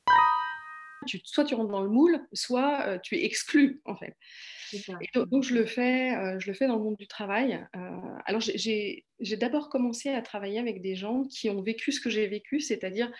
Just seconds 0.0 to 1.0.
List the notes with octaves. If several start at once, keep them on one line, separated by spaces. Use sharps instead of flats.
A#5 B5 D#6 G6 A#6